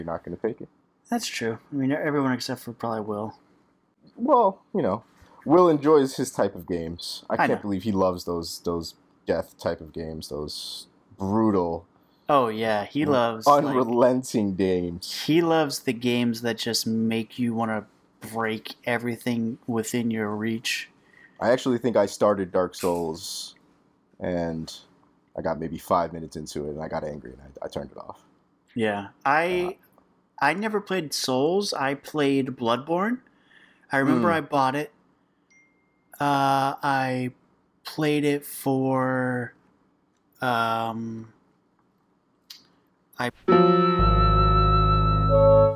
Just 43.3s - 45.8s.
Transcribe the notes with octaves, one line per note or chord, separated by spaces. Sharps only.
F3 F#3 E6
G#1
A4 C#5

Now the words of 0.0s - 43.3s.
not going to take it? That's true. I mean, everyone except for probably Will. Well, you know, Will enjoys his type of games. I, I can't know. believe he loves those those death type of games, those brutal, Oh yeah, he loves like, unrelenting games. he loves the games that just make you want to break everything within your reach. I actually think I started Dark Souls, and I got maybe five minutes into it, and I got angry, and I, I turned it off. Yeah, I uh, I never played Souls. I played Bloodborne. I remember Hmm. I bought it. Uh, I played it for. Um, I